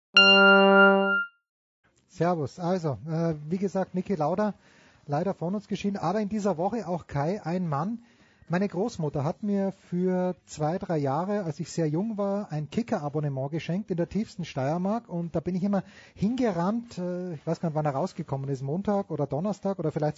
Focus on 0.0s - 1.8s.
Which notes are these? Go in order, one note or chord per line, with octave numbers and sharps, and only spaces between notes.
G3 F6